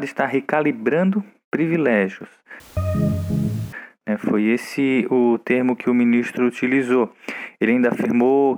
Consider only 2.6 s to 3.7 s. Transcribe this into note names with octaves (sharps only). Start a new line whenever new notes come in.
F#2 D#5
C#3 E3 G#3
F#2
C#3 E3 G#3
A2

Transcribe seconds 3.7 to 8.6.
É, foi esse o termo que o ministro utilizou. Ele ainda afirmou